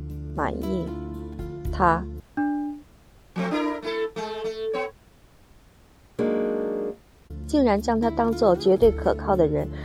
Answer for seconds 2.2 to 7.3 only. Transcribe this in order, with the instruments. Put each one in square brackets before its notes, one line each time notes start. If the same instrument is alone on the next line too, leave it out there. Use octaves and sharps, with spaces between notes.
[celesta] D4
[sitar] F3 A3 C4
D4 E4 A#4
A3 E4 A4
G#3 A3
A3
B3 C#5
[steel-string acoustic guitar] F#3 G#3 A#3 D4 D#4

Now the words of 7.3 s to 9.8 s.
竟然将他当做绝对可靠的人，